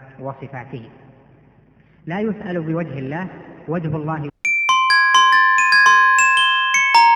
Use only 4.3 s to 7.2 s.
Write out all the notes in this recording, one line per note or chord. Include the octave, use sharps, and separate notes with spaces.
D7
C6
G#6
C6
A6
D#7
G#6
C6
E7
G7
C#7
A#5